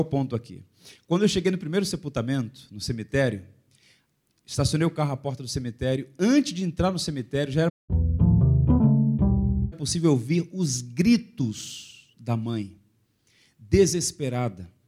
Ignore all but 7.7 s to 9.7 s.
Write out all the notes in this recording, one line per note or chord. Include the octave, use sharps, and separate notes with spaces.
B1 E2
A#1 D#2 A2 F3
D#2 C3
D#1 D2 F#3 B3
C#3 E3 G#3 A3
D#1 B1 G3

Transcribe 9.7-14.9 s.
possível ouvir os gritos da mãe, desesperada